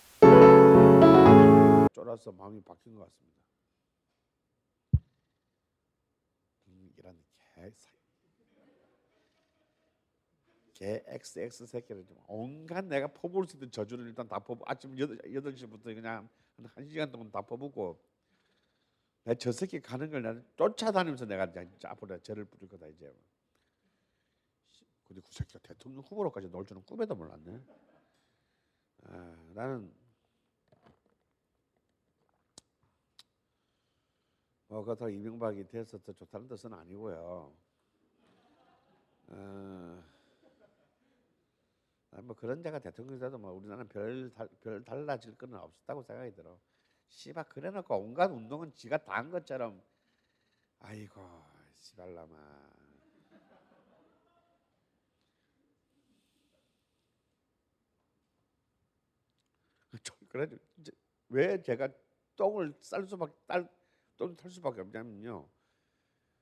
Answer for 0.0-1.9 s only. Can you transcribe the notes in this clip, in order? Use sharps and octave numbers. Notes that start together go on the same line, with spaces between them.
C#3 F#3 A3 C#4 A4
B4
A4
C#3 F#3 A3 C#4
E4
F#4
A2 E3 A3 C#4 G#4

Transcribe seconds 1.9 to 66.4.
쫄아서 마음이 바뀐 것 같습니다. 음, 이런 개, 개 XX 새끼를 좀 온갖 내가 퍼부을 수 있는 저주를 일단 다 퍼부 아침 8, 시부터 그냥 한 1시간 동안 다 퍼붓고 내가 저 새끼 가는 걸 나는 쫓아다니면서 내가 이제 앞으로 죄를 부릴 거다 이제 근데 그 새끼가 대통령 후보로까지 넣을 줄은 꿈에도 몰랐네. 아, 나는 뭐 그렇다고 이명박이 돼서 더 좋다는 뜻은 아니고요. 어, 뭐 그런 자가 대통령이 돼도 뭐 우리나라는 별, 별 달라질 건 없었다고 생각이 들어. 씨발 그래놓고 온갖 운동은 지가 다한 것처럼 아이고 씨발라마 그래 왜 제가 똥을 쌀 수밖에 딸탈 수밖에 없냐면요.